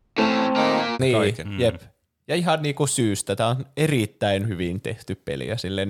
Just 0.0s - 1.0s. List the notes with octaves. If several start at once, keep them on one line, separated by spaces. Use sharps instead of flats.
A2 A3 C4 C#4 A5 E7
D#3 A#3 D5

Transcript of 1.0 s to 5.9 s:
Niin, kaiken. mm. jep. Ja ihan niinku syystä. Tämä on erittäin hyvin tehty peli ja silleen